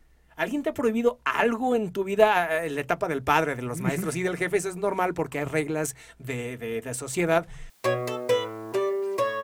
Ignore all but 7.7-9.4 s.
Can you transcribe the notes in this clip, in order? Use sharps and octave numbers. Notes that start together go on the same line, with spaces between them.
B2 C#5
A4
A2 B4
G3 D5
A2 C#5